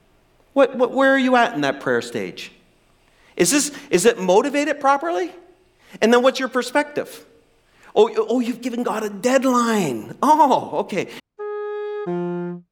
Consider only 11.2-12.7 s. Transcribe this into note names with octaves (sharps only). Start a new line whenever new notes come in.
G#4
F3